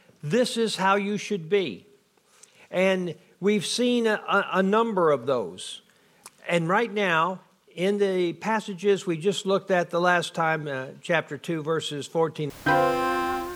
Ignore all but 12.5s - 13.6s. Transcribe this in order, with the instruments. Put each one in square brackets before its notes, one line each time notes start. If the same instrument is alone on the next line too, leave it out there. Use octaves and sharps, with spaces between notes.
[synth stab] D3 B4 C5 [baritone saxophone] C4 [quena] F4 [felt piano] F5 G5 G6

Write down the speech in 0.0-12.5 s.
This is how you should be. And we've seen a, a, number of those. And right now, in the passages we just looked at the last time, uh, chapter 2, verses 14